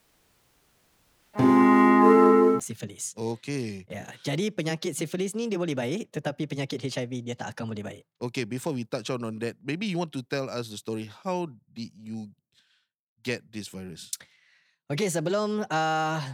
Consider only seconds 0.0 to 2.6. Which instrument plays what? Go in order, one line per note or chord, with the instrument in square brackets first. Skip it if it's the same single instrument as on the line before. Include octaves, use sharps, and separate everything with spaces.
[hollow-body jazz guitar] C3 [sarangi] G#3 [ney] F4
[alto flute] A4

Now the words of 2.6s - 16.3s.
syphilis. okay. Ya, jadi penyakit syphilis ni dia boleh baik tetapi penyakit HIV dia tak akan boleh baik. Okay, before we touch on on that, maybe you want to tell us the story. How did you get this virus? Okay, sebelum uh